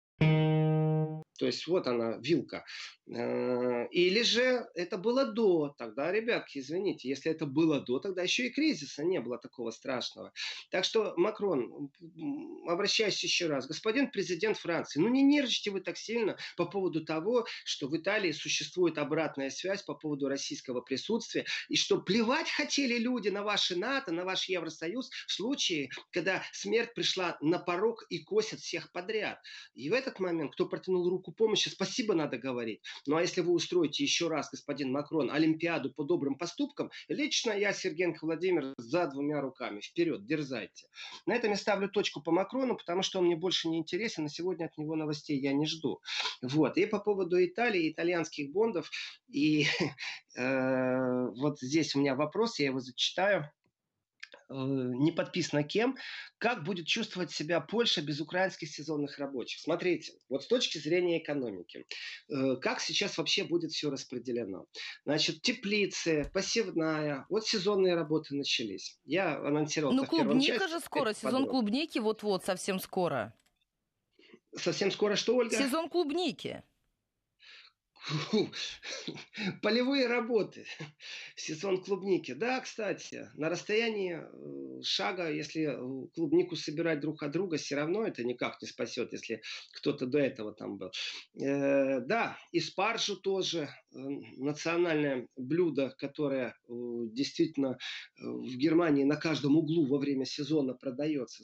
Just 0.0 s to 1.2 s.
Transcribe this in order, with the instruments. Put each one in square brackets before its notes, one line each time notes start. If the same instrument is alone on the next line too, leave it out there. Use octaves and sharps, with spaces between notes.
[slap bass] D#3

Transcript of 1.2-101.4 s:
То есть вот она, вилка. Э, или же это было до. Тогда, ребятки, извините, если это было до, тогда еще и кризиса не было такого страшного. Так что, Макрон, обращаюсь еще раз. Господин президент Франции, ну не нервничайте вы так сильно по поводу того, что в Италии существует обратная связь по поводу российского присутствия, и что плевать хотели люди на ваши НАТО, на ваш Евросоюз в случае, когда смерть пришла на порог и косит всех подряд. И в этот момент, кто протянул руку руку помощи, спасибо надо говорить. Ну а если вы устроите еще раз, господин Макрон, Олимпиаду по добрым поступкам, лично я, Сергенко Владимир, за двумя руками. Вперед, дерзайте. На этом я ставлю точку по Макрону, потому что он мне больше не интересен, на сегодня от него новостей я не жду. Вот. И по поводу Италии, итальянских бондов, и э, вот здесь у меня вопрос, я его зачитаю. Э, не подписано кем, как будет чувствовать себя Польша без украинских сезонных рабочих. Смотрите, вот с точки зрения экономики, э, как сейчас вообще будет все распределено. Значит, теплицы, посевная, вот сезонные работы начались. Я анонсировал Ну, клубника части, же скоро, сезон подробно. клубники вот-вот, совсем скоро. Совсем скоро что, Ольга? Сезон клубники. Полевые работы. Сезон клубники. Да, кстати, на расстоянии э, шага, если э, клубнику собирать друг от друга, все равно это никак не спасет, если кто-то до этого там был. Э, да, и спаржу тоже национальное блюдо, которое действительно в Германии на каждом углу во время сезона продается.